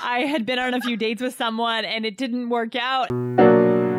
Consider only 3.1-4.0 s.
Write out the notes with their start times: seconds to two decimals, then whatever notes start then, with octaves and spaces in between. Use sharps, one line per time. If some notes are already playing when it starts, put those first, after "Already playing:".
Already playing: B2
3.38 F#3 A#3 D4 F#4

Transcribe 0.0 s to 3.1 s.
I had been on a few dates with someone and it didn't work out.